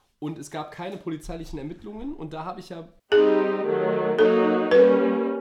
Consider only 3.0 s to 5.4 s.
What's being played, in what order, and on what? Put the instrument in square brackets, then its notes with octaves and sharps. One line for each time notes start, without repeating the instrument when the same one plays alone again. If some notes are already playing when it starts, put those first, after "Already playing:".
[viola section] G3 C4 D#4 G4 [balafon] G#4
[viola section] D#3 F#3 A3
[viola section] F#3 A#3 D#4 F#4 [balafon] A4
[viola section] G3 A#3 C#4 [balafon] B4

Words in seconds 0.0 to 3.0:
und es gab keine polizeilichen Ermittlungen und da habe ich ja